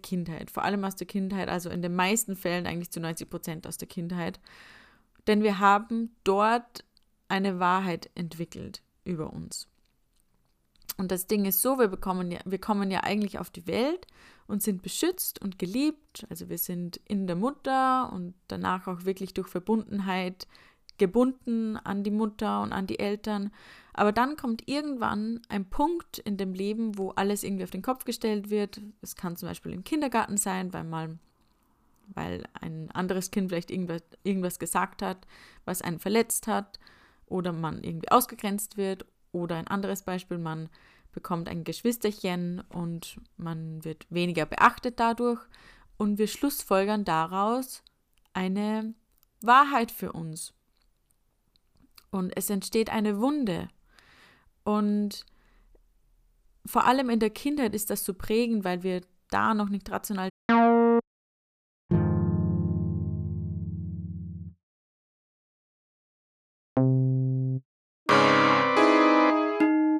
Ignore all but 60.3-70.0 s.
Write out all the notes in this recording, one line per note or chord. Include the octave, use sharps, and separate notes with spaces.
A#3
F2 G#2 D#3 F3
C3
G#2 C#3 C4 C#4 D#4 B4 D5 C#6
D#4 E4 G#4
D#4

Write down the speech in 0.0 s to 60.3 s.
Kindheit, vor allem aus der Kindheit, also in den meisten Fällen eigentlich zu 90 Prozent aus der Kindheit. Denn wir haben dort eine Wahrheit entwickelt über uns. Und das Ding ist so, wir bekommen ja, wir kommen ja eigentlich auf die Welt und sind beschützt und geliebt. Also wir sind in der Mutter und danach auch wirklich durch Verbundenheit gebunden an die Mutter und an die Eltern. Aber dann kommt irgendwann ein Punkt in dem Leben, wo alles irgendwie auf den Kopf gestellt wird. Es kann zum Beispiel im Kindergarten sein, weil mal weil ein anderes Kind vielleicht irgendwas, irgendwas gesagt hat, was einen verletzt hat, oder man irgendwie ausgegrenzt wird oder ein anderes Beispiel, man bekommt ein Geschwisterchen und man wird weniger beachtet dadurch und wir schlussfolgern daraus eine Wahrheit für uns. Und es entsteht eine Wunde. Und vor allem in der Kindheit ist das so prägend, weil wir da noch nicht rational